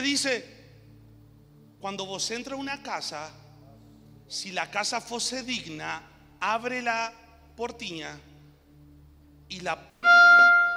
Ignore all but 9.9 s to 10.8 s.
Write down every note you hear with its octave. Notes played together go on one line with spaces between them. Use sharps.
F5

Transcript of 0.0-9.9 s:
dice, cuando vos entra a una casa, si la casa fuese digna, abre la portiña y la